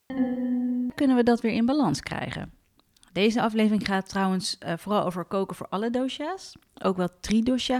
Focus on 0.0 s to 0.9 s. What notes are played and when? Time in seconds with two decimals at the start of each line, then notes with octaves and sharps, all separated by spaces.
0.10 C4
0.17 B3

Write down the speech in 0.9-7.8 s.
kunnen we dat weer in balans krijgen. Deze aflevering gaat trouwens uh, vooral over koken voor alle dosha's, ook wel tridosha